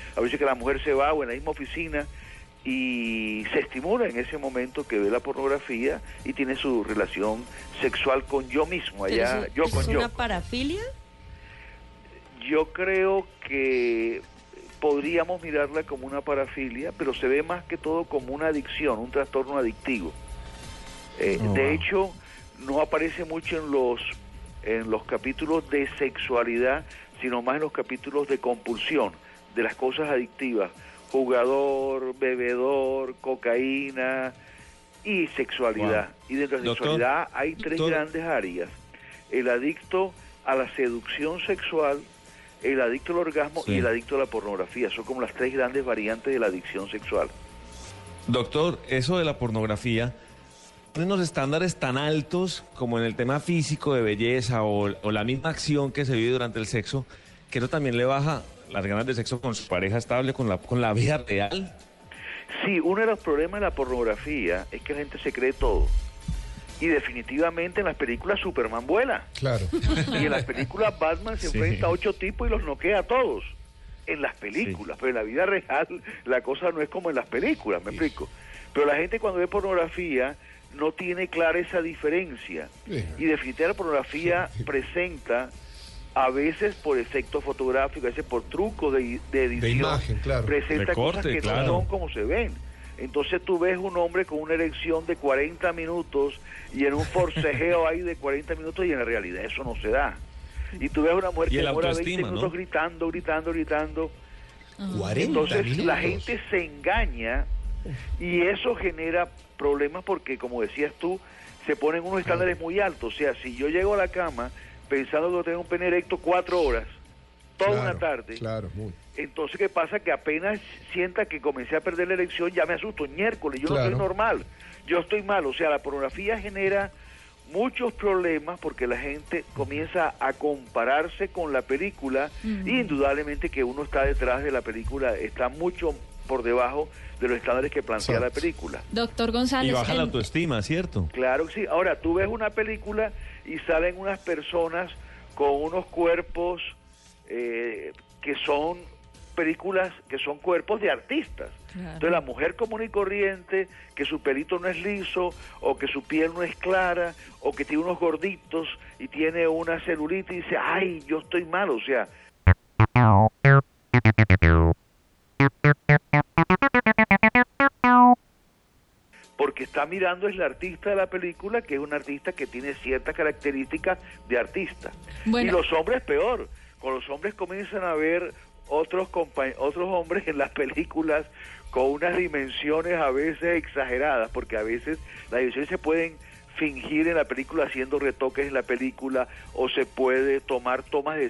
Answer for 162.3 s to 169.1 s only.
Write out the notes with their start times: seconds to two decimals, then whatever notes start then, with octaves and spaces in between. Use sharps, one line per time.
162.47 F#2
162.79 A2
162.96 B2
163.04 A2
163.12 G2
163.20 A2
163.45 C#3
163.94 B2
164.05 A2
164.18 A2
164.30 F#2
164.42 E2
165.40 C#3
165.64 D3
165.89 D3
166.13 D3
166.38 E3
166.50 F#3
166.62 C#4
166.74 B3
166.86 A3
166.98 A3
167.11 G3
167.23 A3
167.35 B3
167.60 C#4
167.84 B3